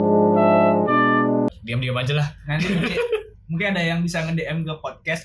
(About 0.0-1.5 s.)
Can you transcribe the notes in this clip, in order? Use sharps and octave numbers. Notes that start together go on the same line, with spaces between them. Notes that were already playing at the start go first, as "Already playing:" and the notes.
Already playing: G#2 F3 G#3 D4
E5
B2 G#3 D4 D5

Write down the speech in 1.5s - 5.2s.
diam-diam aja lah. Nanti mungkin, ada yang bisa nge-DM ke podcast